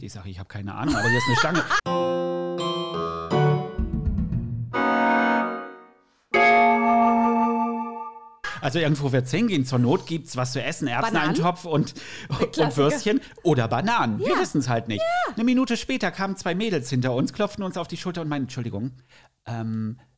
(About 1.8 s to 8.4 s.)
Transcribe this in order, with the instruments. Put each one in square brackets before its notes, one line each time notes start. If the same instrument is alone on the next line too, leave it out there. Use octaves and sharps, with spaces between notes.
[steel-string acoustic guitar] F3 [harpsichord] C4
[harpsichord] E3 C6
E2
[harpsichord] D3 B5 [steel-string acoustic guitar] F#3 F#4 F#5
[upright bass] E4
D3
E2 G3
E3
A#2
[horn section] F#3 A#3 B3 C#4 D#4
[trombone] A#3 [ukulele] G#4 C#5 F5 [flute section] A5 D6 [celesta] C#7